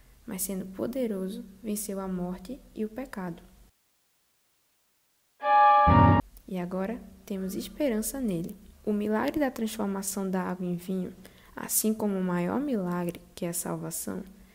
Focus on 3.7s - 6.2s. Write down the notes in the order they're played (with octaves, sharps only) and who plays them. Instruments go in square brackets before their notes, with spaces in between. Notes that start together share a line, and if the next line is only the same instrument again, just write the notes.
[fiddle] D5 [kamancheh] G#5
[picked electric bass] E2 G2 B2 [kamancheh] C#4 A#5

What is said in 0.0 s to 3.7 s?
mas sendo poderoso, venceu a morte e o pecado.